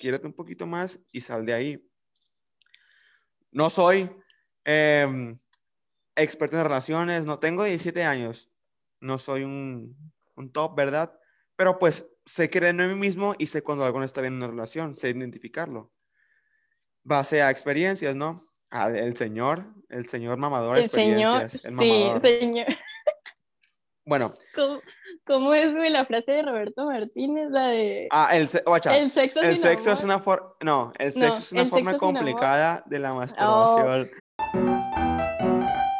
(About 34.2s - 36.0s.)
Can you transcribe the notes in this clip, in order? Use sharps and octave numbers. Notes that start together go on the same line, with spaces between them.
A5
B2 F#3
G5
A5
E2 G5
E5
B2 F#3 F#5
G5
F#5
G5